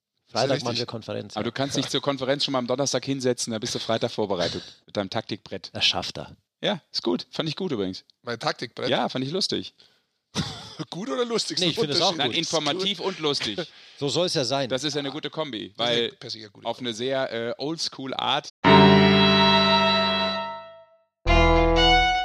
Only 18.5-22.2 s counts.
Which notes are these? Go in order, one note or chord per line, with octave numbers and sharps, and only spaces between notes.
F#2 D3 G3 E5 A#5
E1 E3 F4
F#5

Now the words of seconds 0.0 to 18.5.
Freitag machen wir Konferenz. Aber du kannst dich zur Konferenz schon mal am Donnerstag hinsetzen, da bist du Freitag vorbereitet mit deinem Taktikbrett. das schafft er. Ja, ist gut. Fand ich gut übrigens. Mein Taktikbrett. Ja, fand ich lustig. Gut oder lustig? Nee, ich finde es auch Nein, gut. informativ und lustig. So soll es ja sein. Das ist ja eine gute Kombi, weil eine gute auf eine sehr äh, oldschool Art